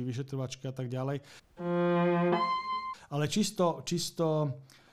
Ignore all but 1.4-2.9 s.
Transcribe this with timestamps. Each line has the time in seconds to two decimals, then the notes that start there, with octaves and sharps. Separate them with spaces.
1.61 F3
2.35 C6